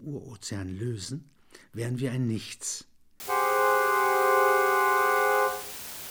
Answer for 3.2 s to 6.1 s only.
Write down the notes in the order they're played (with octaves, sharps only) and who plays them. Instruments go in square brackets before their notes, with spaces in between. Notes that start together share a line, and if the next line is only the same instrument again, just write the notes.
[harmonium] G4 G#4 C5 F#5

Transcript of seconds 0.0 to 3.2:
Urozean, lösen, wären wir ein Nichts,